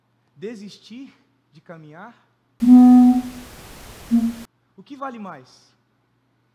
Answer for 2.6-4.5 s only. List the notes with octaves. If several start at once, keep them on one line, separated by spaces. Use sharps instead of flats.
A#3
B3
A#3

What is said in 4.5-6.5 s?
o que vale mais?